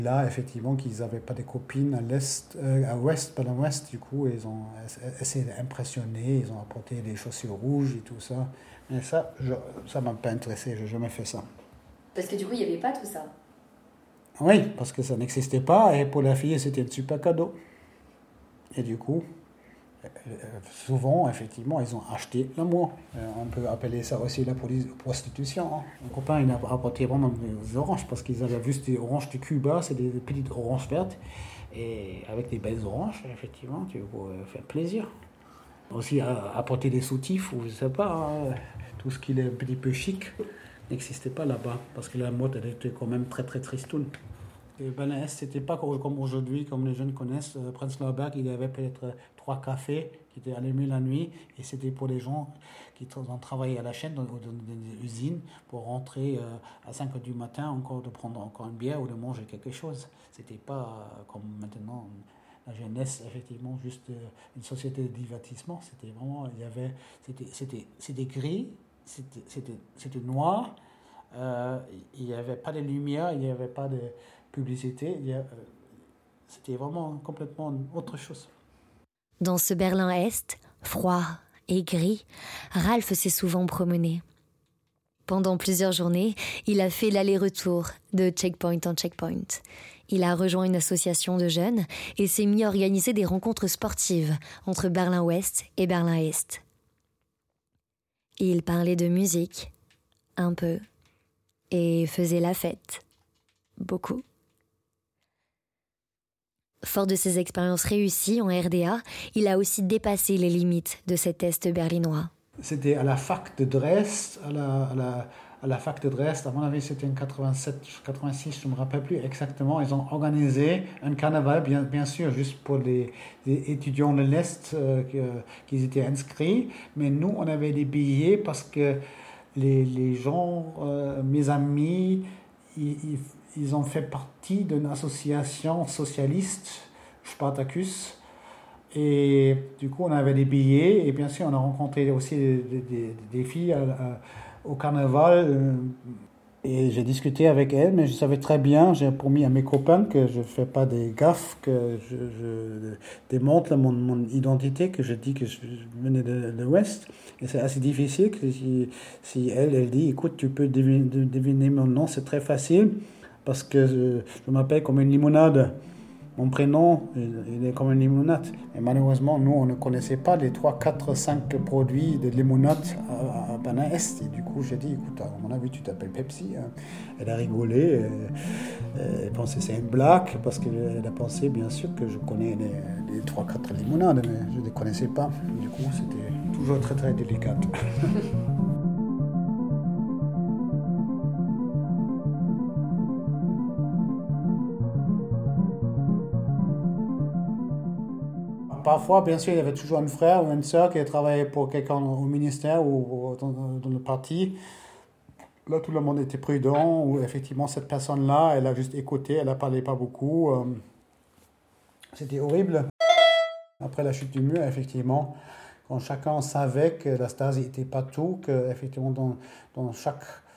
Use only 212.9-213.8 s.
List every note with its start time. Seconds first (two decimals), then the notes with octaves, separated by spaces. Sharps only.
213.01 E5
213.09 F5
213.17 E5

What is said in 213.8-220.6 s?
après la chute du mur, effectivement, quand chacun savait que la Stasi n'était pas tout, que effectivement dans, dans chaque,